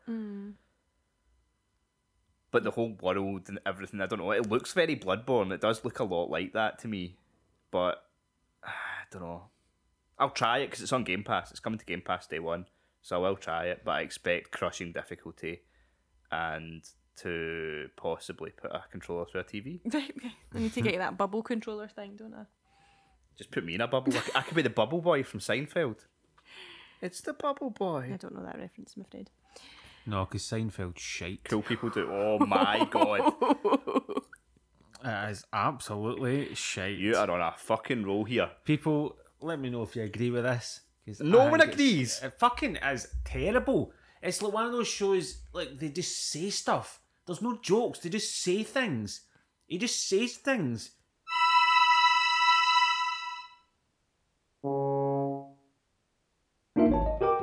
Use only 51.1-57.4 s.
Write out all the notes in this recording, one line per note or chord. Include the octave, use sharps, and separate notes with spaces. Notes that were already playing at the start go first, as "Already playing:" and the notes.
B5 E6
C#3
A#3 D4 D#4 F4 A#4 E5
G#1 C#5 A5
D#5
F#4 G4 A#4 G5 D6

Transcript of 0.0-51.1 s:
Mm. But the whole world and everything, I don't know. It looks very Bloodborne. It does look a lot like that to me. But I don't know. I'll try it because it's on Game Pass. It's coming to Game Pass day one, so I will try it. But I expect crushing difficulty and to possibly put a controller through a TV. I need to get you that bubble controller thing, don't I? Just put me in a bubble. I could be the bubble boy from Seinfeld. It's the bubble boy. I don't know that reference, I'm afraid. No, because Seinfeld shite. Cool people do. Oh my god. It is absolutely shite. You are on a fucking roll here. People, let me know if you agree with this. 'cause No I one agrees. It fucking is terrible. It's like one of those shows, like, they just say stuff. There's no jokes, they just say things. He just says things.